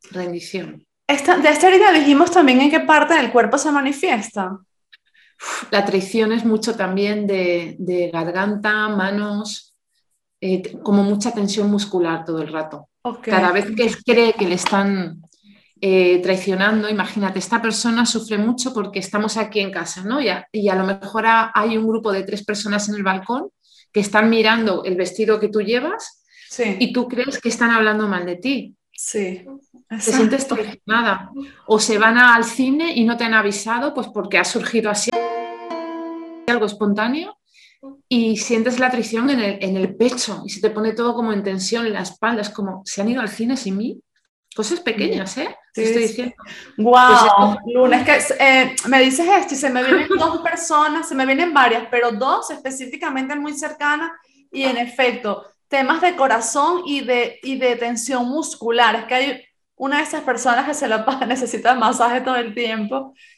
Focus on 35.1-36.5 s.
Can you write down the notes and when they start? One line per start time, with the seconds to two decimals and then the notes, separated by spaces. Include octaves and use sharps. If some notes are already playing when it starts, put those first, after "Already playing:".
35.12 F4 A#4
35.70 E4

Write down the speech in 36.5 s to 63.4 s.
algo espontáneo y sientes la traición en el, en el pecho y se te pone todo como en tensión en la espalda. Es como, ¿se han ido al cine sin mí? Cosas pequeñas, ¿eh? estoy diciendo. Wow, Luna, es que eh, me dices esto y se me vienen dos personas, se me vienen varias, pero dos específicamente muy cercanas y en efecto, temas de corazón y de, y de tensión muscular. Es que hay una de esas personas que se la pasa, necesita masaje todo el tiempo